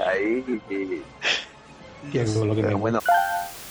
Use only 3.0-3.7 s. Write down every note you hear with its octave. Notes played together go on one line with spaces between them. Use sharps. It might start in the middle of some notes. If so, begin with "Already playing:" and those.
F5 G5 A5 F#6 G6